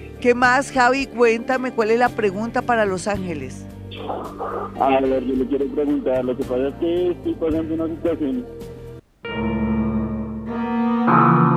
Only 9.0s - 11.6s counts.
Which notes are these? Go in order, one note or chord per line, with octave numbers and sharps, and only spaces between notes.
C#2 A2 A#4
A#3 B3
C#3 E3 F3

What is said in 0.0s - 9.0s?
¿Qué más, Javi? Cuéntame cuál es la pregunta para los ángeles. A ver, yo le quiero preguntar. Lo que pasa es que estoy pasando una situación